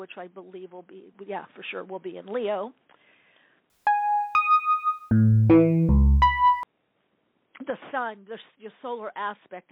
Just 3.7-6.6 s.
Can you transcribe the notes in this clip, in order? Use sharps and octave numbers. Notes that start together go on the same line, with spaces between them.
G#5
D#6
A2
E3
C#2
B5